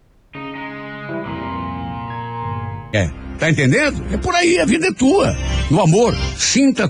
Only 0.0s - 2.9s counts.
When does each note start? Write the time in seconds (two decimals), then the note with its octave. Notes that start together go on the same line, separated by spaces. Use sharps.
0.35 C#3 D#4
0.55 G#3
1.09 E3 G3 E4
1.26 C2 F2 A#2
2.08 A#5 G#6
2.42 G1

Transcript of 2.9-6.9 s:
é. Tá entendendo? É por aí, a vida é tua. No amor, sinta